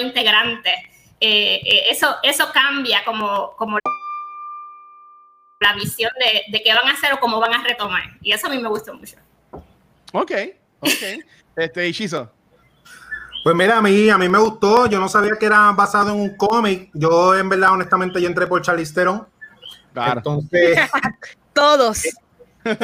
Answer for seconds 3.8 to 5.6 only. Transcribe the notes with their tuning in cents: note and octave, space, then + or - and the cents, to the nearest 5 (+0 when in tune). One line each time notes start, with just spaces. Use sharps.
D6 +25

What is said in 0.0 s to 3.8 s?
integrante, eh, eh, eso, eso cambia como, como